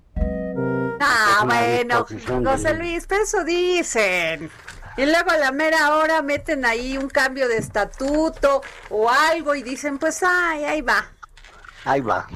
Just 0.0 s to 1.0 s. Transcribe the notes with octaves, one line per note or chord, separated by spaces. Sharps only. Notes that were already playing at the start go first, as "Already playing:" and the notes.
F#3 G#3 C4 B4 D#5
C3 A#4